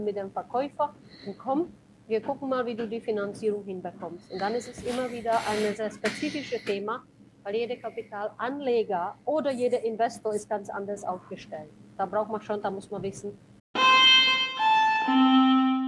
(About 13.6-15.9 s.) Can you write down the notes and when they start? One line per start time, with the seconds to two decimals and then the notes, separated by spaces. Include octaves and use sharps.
13.76 C5
14.59 A5
15.04 C4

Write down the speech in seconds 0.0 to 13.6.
mit dem Verkäufer und komm, wir gucken mal, wie du die Finanzierung hinbekommst. Und dann ist es immer wieder ein sehr spezifisches Thema, weil jeder Kapitalanleger oder jeder Investor ist ganz anders aufgestellt. Da braucht man schon, da muss man wissen,